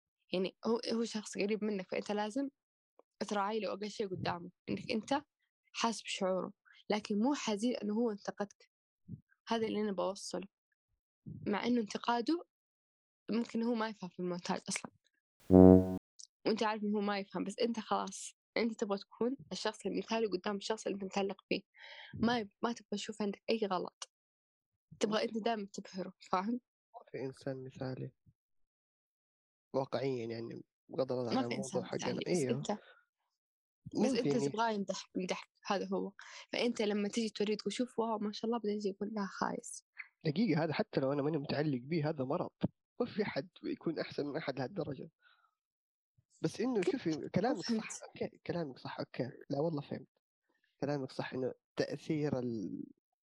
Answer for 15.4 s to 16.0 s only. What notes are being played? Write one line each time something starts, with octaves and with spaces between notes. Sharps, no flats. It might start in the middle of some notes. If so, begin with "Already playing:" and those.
F#2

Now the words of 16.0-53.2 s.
وأنت عارف إنه هو ما يفهم بس أنت خلاص أنت تبغى تكون الشخص المثالي قدام الشخص اللي أنت متعلق فيه. ما يب... ما تبغى تشوف عندك أي غلط. تبغى أنت دائما تبهره فاهم؟ ما في إنسان مثالي. واقعيا يعني بغض النظر عن الموضوع حقنا. أيوه. ما بس أنت تبغاه يمدح يمدحك هذا هو. فأنت لما تجي تريد تقول شوف wow ما شاء الله بعدين يجي يقول لا خايس. دقيقة هذا حتى لو أنا ماني متعلق به هذا مرض. ما في أحد يكون أحسن من أحد لهالدرجة. بس إنه شوفي كلامك صح. okay كلامك صح okay. لا والله فهمت. كلامك صح إنه تأثير ال...